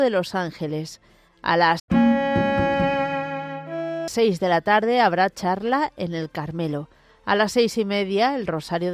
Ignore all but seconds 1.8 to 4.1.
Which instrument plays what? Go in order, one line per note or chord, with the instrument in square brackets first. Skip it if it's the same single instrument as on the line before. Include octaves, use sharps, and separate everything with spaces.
[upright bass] A#3 [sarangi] C#4
[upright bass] G#3
E3
D#3
[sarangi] E4